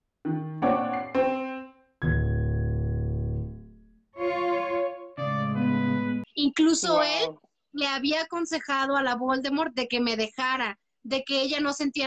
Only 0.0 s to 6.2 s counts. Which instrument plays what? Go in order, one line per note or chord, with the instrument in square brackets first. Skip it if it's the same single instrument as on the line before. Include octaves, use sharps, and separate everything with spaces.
[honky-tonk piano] D#3
A#2 C4 D4 C#5 F#5 D6
C7
C4
[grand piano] D1 G#6
[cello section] F4 C#5
[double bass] A2 G#3 [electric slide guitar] C#3 [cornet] D5
[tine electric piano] B3 [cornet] B4